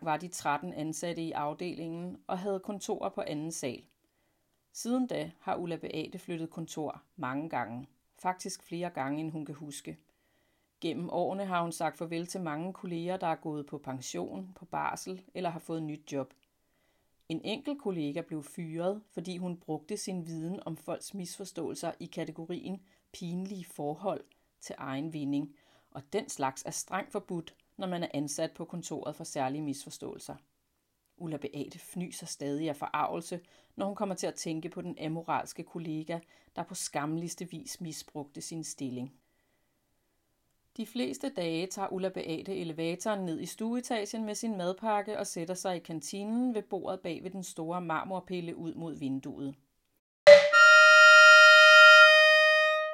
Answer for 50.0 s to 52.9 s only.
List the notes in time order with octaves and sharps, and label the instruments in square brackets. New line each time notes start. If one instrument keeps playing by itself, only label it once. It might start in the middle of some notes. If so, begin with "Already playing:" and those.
[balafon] D5
[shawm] D#5 [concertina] F6